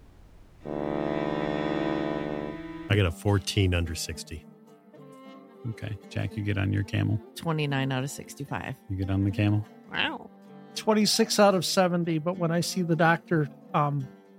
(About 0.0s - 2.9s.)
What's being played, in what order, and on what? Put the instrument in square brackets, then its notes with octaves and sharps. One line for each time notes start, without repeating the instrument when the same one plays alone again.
[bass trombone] D2 [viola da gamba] E3 D#4 E4